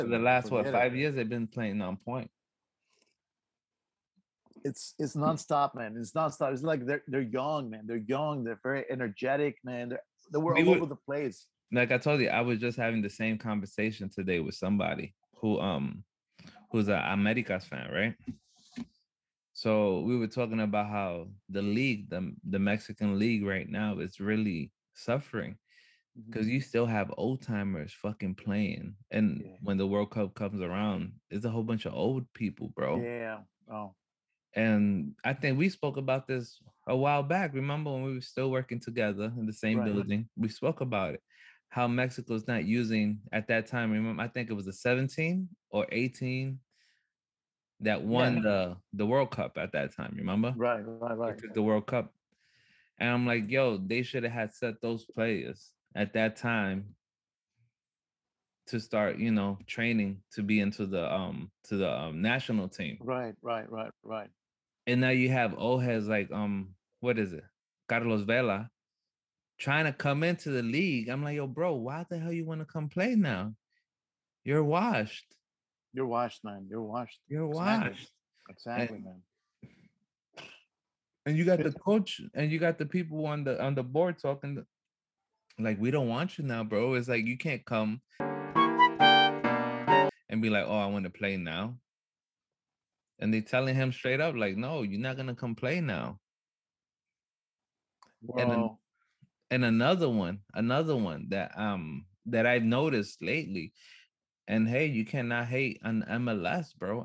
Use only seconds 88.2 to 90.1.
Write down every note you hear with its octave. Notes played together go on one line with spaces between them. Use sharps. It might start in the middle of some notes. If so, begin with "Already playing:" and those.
Already playing: D3 G3 A#3 C#4
E3 A#3 E4 G4 C#6
B5
D3 A#3 D4 G4 G5
B2 A#3 D4
D3 G3 C#4 A#5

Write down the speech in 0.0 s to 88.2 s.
For the last what forget it. five years, they've been playing on point. it's it's nonstop, man. It's nonstop. It's like they're they're young, man. They're young. They're very energetic, man. They're they were We all would- over the place. Like I told you, I was just having the same conversation today with somebody who um who's a Americas fan, right? So we were talking about how the league, the the Mexican league right now is really suffering because mm-hmm. you still have old timers fucking playing. And Yeah. when the World Cup comes around, it's a whole bunch of old people, bro. Yeah. Oh. And I think we spoke about this a while back. Remember when we were still working together in the same Right. building? We spoke about it. How Mexico's not using at that time. Remember, I think it was a 17 or 18 that won Yeah. the the World Cup at that time. Remember? Right, right, They right. took the World Cup. And I'm like, yo, they should have had set those players at that time to start, you know, training to be into the um to the um, national team. Right, right, right, right. And now you have old heads like um, what is it? Carlos Vela trying to come into the league. I'm like, yo, bro, why the hell you want to come play now? You're washed. You're washed, man. You're washed. You're Exactly. washed. Exactly, And- man. and you got the coach and you got the people on the on the board talking like we don't want you now bro. It's like you can't come